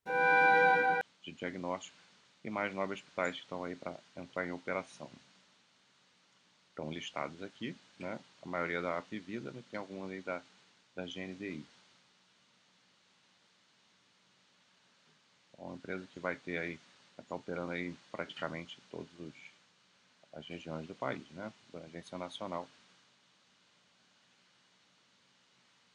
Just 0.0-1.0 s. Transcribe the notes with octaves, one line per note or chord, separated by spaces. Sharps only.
B4 G5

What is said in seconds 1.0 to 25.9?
de diagnóstico e mais nove hospitais que estão aí para entrar em operação. Estão listados aqui, né? a maioria da Apivida, mas tem alguns aí da, da GNDI. É uma empresa que vai ter aí, vai estar operando aí praticamente todas as regiões do país, né? Agência nacional.